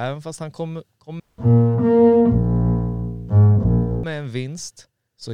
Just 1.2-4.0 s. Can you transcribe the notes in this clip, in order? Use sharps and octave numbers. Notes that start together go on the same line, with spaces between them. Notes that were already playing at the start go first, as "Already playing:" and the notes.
A#2
A#3
A#1
G#2
A#1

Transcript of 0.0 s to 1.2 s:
även fast han kom, kom